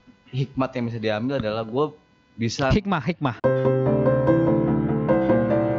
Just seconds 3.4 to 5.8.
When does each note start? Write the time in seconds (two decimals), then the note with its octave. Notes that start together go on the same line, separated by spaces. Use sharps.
3.44 C3 C5
3.65 C3 C5
3.86 D2 D5
4.06 C3 C5
4.27 E3 C5
4.47 D2 C5
4.67 D2
4.88 D2
5.09 C2 C5
5.29 A#2 C5
5.50 C2 D5